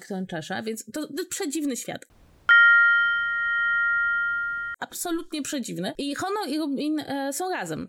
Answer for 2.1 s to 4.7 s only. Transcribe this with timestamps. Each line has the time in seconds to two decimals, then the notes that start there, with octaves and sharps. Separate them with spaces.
2.49 F6 A#6